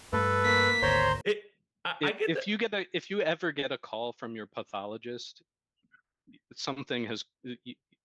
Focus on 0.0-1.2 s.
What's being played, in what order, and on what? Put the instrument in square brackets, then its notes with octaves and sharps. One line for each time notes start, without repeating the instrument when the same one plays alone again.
[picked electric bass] G2 A3 [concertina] A4 [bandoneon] B4
[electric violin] A#3 B6
[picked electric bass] G#1 D2 [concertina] C5 A#5 C6 [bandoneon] C#5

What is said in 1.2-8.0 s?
it, I, I if, get if the- you get a if you ever get a call from your pathologist something has y- y-